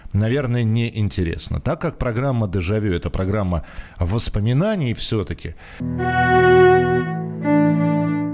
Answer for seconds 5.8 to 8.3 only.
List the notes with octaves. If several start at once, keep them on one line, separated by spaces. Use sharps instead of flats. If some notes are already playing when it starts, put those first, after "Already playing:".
Already playing: E2 B2
F#4
A2 E3
D4
D4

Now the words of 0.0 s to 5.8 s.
наверное, неинтересно. Так как программа «Дежавю»– это программа воспоминаний все-таки,